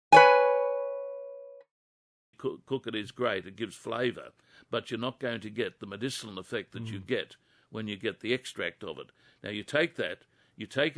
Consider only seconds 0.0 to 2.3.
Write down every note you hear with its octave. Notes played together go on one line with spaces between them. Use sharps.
B4 C#5 G#5